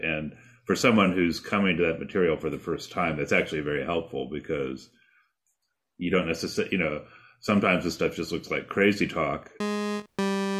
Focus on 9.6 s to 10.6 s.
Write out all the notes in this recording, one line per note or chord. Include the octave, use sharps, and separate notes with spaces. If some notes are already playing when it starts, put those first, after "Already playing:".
Already playing: G#3
G3